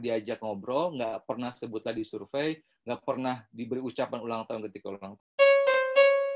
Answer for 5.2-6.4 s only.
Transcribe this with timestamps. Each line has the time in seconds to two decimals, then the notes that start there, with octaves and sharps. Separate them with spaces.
5.39 C#5
5.67 C5
5.96 C#5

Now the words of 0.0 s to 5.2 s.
diajak ngobrol, nggak pernah sebutlah di survei, nggak pernah diberi ucapan ulang tahun ketika ulang